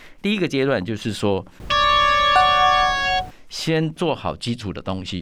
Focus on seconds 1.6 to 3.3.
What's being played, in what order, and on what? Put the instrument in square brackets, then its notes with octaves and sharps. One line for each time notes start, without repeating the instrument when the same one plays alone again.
[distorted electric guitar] C#5 [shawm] D5
[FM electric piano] F#5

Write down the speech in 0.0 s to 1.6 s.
第一个阶段就是说，